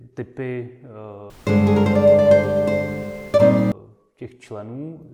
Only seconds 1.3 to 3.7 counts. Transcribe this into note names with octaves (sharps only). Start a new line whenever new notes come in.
G2 D3 G#3 D4 C5
G#4
A#4
C5
D5
C5
D5
C5
G4
C5
D5
A#2 G3 C4 D#4 C5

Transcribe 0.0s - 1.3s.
typy eh,